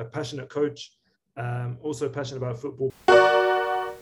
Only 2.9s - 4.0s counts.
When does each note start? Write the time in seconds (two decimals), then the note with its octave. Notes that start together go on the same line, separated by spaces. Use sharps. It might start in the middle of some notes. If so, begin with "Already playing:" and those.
3.08 F#4 A#4 D5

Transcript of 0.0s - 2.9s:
a passionate coach. Um, also passionate about football,